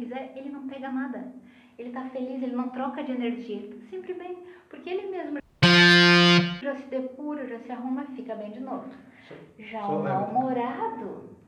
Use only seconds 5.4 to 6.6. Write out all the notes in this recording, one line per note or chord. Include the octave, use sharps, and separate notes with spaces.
F3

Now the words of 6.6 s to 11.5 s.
já se depura, já se arruma e fica bem de novo. Já o mal-humorado.